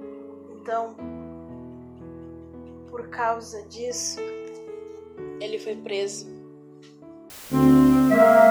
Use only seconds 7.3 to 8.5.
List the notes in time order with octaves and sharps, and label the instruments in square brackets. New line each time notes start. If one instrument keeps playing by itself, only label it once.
[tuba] D2 [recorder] C4
[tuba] G#3 [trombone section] A#3 [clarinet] E5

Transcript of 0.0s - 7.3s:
então, por causa disso, ele foi preso